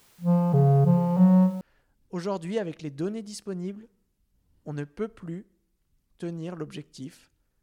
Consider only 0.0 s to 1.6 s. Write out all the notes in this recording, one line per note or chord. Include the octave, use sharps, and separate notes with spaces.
F3
C#3
F3
F#3